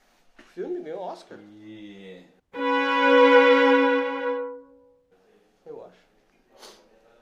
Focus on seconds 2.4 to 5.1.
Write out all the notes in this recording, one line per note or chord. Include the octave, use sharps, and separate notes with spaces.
C#4 B4